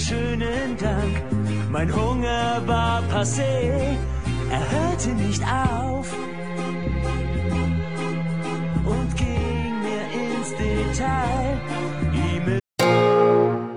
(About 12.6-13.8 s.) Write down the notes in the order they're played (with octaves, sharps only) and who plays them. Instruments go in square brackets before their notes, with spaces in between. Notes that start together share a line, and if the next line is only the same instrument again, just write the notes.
[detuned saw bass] A#2 [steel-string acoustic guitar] F3 G#4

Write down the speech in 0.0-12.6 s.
schönen Dank, mein Hunger war passé, er hörte nicht auf und ging mir ins Detail. Ihm